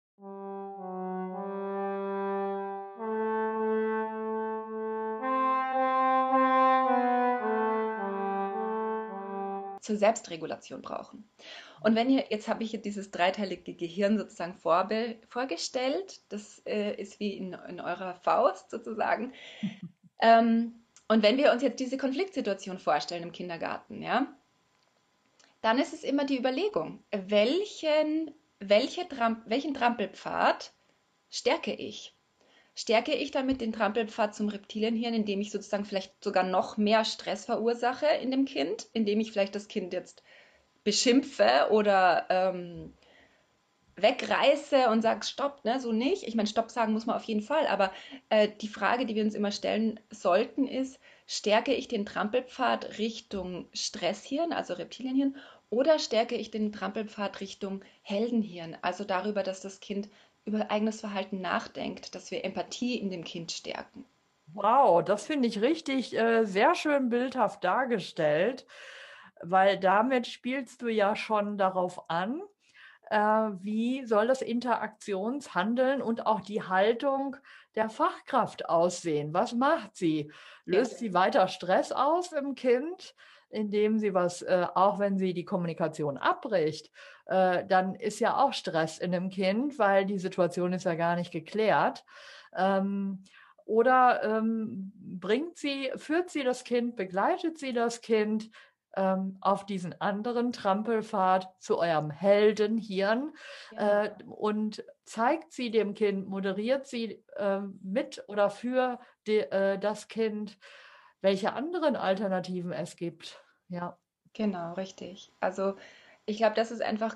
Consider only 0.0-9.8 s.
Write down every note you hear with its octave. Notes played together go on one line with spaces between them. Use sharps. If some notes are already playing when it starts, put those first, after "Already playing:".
G3
F#3
G3
A3
A3
A3
A3
C4
C4
C4
B3
A3
G3
A3
G3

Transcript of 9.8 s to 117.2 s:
zur Selbstregulation brauchen. Und wenn ihr, jetzt habe ich hier dieses dreiteilige Gehirn sozusagen vorbe, vorgestellt, das äh, ist wie in, in, eurer Faust sozusagen. ähm, und wenn wir uns jetzt diese Konfliktsituation vorstellen im Kindergarten, ja, dann ist es immer die Überlegung, welchen, welche Tram welchen Trampelpfad stärke ich? stärke ich damit den Trampelpfad zum Reptilienhirn, indem ich sozusagen vielleicht sogar noch mehr Stress verursache in dem Kind, indem ich vielleicht das Kind jetzt beschimpfe oder ähm, wegreiße und sage, stopp, ne, so nicht. Ich meine, stopp sagen muss man auf jeden Fall, aber äh, die Frage, die wir uns immer stellen sollten, ist, stärke ich den Trampelpfad Richtung Stresshirn, also Reptilienhirn, oder stärke ich den Trampelpfad Richtung Heldenhirn, also darüber, dass das Kind über eigenes Verhalten nachdenkt, dass wir Empathie in dem Kind stärken. Wow, das finde ich richtig äh, sehr schön bildhaft dargestellt, weil damit spielst du ja schon darauf an, äh, wie soll das Interaktionshandeln und auch die Haltung der Fachkraft aussehen? Was macht sie? Löst sie weiter Stress aus im Kind? Indem sie was, äh, auch wenn sie die Kommunikation abbricht, äh, dann ist ja auch Stress in dem Kind, weil die Situation ist ja gar nicht geklärt. Ähm, oder ähm, bringt sie, führt sie das Kind, begleitet sie das Kind ähm, auf diesen anderen Trampelpfad zu eurem Heldenhirn ja. äh, und zeigt sie dem Kind, moderiert sie äh, mit oder für die, äh, das Kind, welche anderen Alternativen es gibt. Ja. Genau, richtig. Also ich glaube, das ist einfach